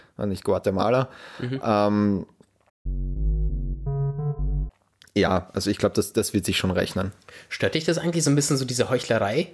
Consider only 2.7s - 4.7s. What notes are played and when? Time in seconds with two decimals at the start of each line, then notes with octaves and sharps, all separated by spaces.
2.85 F#1
3.15 G#1
3.49 F#1
3.86 C#3
4.18 D3
4.38 G1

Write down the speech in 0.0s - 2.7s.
nicht Guatemala. Mhm. Ähm,